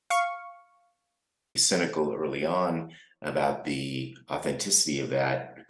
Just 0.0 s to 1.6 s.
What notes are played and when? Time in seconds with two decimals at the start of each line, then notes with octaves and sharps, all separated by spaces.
0.10 F5 C#6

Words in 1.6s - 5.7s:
cynical early on about the authenticity of that,